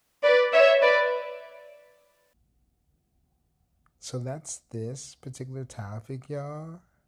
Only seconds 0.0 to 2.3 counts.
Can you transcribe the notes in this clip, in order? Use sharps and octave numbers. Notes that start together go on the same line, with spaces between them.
B4 D5
C#5 E5
B4 D5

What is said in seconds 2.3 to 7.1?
So that's this particular topic, y'all.